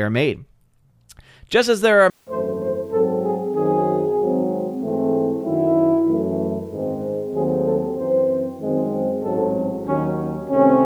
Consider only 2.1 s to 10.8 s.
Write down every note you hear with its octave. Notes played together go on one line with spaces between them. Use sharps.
G#1 F#2 E3 A3 C5
C5
G#2 F#3 C4 A4
G#4
F#2 D#3 F#3 C4 G#4
G#1 G#2 F#3 C4
G#2 E3 A3 C4
F#2 D#3 F#3 E4
F#2 E3 A3
G#2 D#3 G#3 C4
D#2 D#3 F#3 A3 C4 G#4
A4
F#2 E3 C4 C5
F#2 D#3 G#3 C4
A1 G#2 F#3 C4 A4
D#2 D#3 F#3 C#4
C2 C3 D#3 A3 C4 C#4